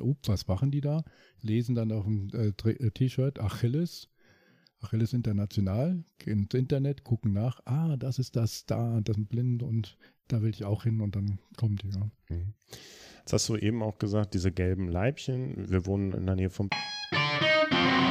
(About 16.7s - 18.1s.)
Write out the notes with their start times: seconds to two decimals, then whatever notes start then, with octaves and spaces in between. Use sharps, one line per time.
16.72 G#5
17.15 A4 D5
17.42 D#4
17.72 F3 C4
17.85 C3 F#3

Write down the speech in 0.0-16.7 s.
Ups, was machen die da? Lesen dann auf dem äh, äh T-Shirt Achilles Achilles International, gehen ins Internet, gucken nach, ah, das ist das, da, das ist blind und da will ich auch hin und dann kommt die, ja. Mhm. Jetzt hast du eben auch gesagt, diese gelben Leibchen, wir wohnen in der Nähe vom